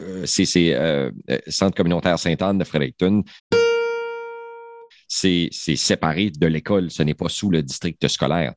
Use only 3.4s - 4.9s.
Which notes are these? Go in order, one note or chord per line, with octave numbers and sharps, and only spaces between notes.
A#4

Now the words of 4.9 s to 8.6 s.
C'est, c'est séparé de l'école. Ce n'est pas sous le district scolaire.